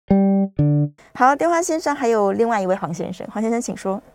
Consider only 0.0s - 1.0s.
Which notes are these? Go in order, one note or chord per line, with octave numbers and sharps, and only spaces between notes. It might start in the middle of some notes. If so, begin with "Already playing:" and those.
G3
D3